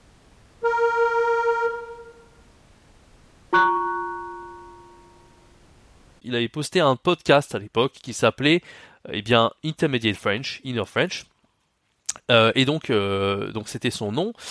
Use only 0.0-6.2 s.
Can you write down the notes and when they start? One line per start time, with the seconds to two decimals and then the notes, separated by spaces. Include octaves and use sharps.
0.64 A#4
3.53 F4 A#5 C#6 F#6